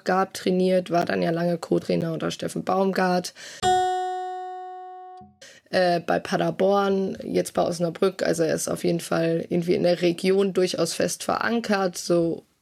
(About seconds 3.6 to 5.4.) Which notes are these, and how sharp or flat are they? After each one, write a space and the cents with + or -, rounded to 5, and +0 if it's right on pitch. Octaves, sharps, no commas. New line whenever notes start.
F#4 -10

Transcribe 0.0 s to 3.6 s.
gab, trainiert, war dann ja lange Co-Trainer unter Steffen Baumgart